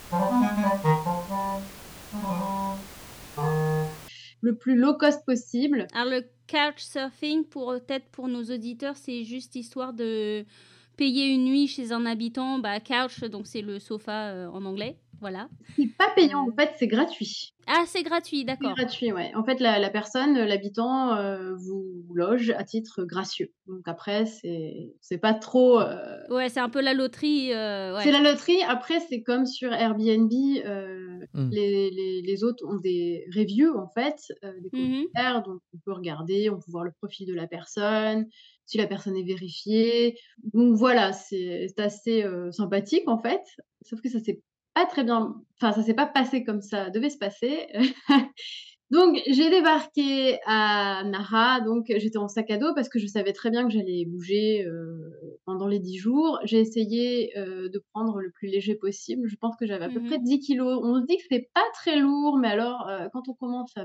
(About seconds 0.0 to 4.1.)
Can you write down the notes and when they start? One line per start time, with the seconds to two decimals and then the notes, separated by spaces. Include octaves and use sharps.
0.12 F3
0.19 G3
0.30 B3
0.41 G#3
0.57 G#3
0.63 G3
0.84 D#3
1.06 F3
1.27 G3
2.13 G#3
2.22 G3
2.30 F3
2.37 G3
3.37 D3
3.43 D#3